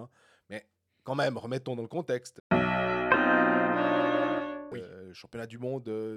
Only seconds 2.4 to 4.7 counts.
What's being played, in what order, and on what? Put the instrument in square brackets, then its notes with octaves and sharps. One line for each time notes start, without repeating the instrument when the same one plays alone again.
[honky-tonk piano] B1 [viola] E5
[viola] B3 C4 [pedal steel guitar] D#4 F4 C5
[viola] D4 C#5